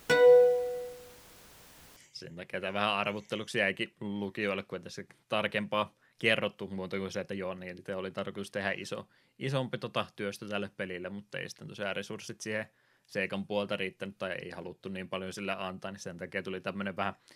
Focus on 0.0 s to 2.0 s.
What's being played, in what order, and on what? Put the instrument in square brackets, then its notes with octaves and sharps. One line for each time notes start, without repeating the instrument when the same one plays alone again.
[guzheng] B4 F#5